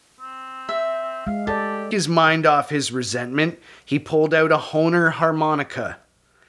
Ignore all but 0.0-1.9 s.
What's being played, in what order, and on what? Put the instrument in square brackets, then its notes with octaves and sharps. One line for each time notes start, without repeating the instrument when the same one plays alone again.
[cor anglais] C4
[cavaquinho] E5
[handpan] G#3 [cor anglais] F5
[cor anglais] G4 [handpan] A4 D5 [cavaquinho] A5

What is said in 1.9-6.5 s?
his mind off his resentment, he pulled out a Hohner harmonica